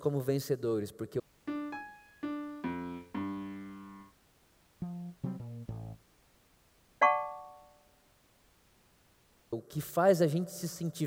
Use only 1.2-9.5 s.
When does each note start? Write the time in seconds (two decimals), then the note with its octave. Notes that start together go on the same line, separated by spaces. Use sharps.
1.47 D4
1.72 G#5
2.23 D4
2.64 F2
3.14 G2
4.82 F3
5.23 C3 F#3 G3 C4
5.40 A#2
5.69 A1 A2
7.01 D5 F#5 A5 C#6 D6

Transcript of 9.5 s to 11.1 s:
o que faz a gente se sentir